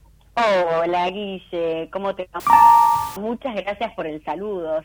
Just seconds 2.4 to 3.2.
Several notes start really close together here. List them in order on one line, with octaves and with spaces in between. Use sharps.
D6 A#5 A5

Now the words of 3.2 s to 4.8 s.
Muchas gracias por el saludo.